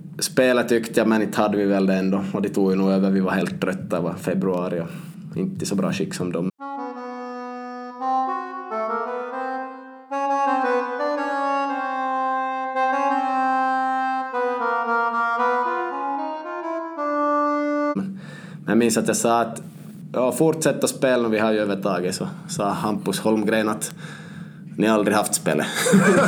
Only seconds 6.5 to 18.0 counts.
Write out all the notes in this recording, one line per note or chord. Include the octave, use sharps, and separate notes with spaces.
C#4
B3
B3
C4
F#4
A3 A4
A#3 A#4
B3 B4
C4 C5
C#4 C#5
C#4 C#5
C4 C5
B3 B4
D4 D5
C#4 C#5
C4 C5
C4 C5
C#4 C#5
C4 C5
B3 B4
A#3 A#4
A#3 A#4
A#3 A#4
B3 B4
F4
C#4
D#4
F4
E4
D4